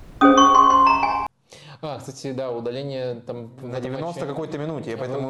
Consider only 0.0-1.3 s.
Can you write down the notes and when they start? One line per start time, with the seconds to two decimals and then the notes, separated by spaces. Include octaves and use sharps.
0.21 C#4 G#4 C5 D#6
0.37 C#6
0.55 C6
0.70 C6
0.87 A#5
1.03 G#5